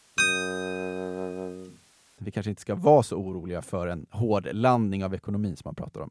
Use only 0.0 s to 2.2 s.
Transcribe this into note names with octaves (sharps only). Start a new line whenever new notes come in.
F#2 D#6 G6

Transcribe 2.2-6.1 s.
Vi kanske inte ska vara så oroliga för en hård landning av ekonomin som man pratar om.